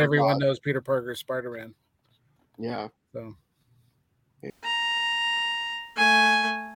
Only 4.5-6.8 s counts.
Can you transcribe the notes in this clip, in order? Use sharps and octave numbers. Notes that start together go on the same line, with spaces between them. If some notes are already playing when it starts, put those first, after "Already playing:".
A#5
A3 G#5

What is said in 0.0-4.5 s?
everyone knows Peter Parker Spider Man. Yeah. So yeah,